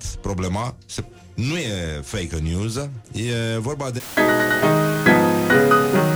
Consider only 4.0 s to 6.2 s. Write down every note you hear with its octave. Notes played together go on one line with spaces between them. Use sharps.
B2 G#3 D#4 G#6 B6
F#6 A#6
F#6 A#6
F#6 A#6
D#3 G#3 D#4
G#2 F3 B3 D#4 G#6 B6
C#3 G#3 B3 F#6 A#6
D#6 F#6
D#3 F#3